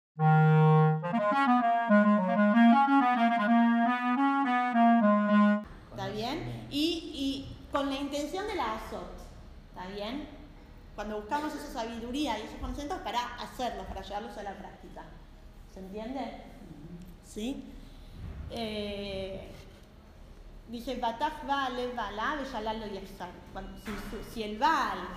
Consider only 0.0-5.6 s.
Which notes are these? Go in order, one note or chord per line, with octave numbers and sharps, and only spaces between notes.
D#3
F3
A#3
G#3
C#4
B3
A#3
G#3
G#3
F#3
A#3
G#3
A#3
C#4
C#4
B3
A#3
A#3
G#3
A#3
B3
C#4
B3
A#3
G#3
G#3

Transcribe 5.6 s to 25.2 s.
¿está bien? Conocimiento. Y, y con la intención de la Azot, ¿está bien? Cuando buscamos esa sabiduría y esos conocimientos para hacerlos, para llevarlos a la práctica. ¿Se entiende? ¿Sí? Eh, dice, Bataf Baal si- si el Baal,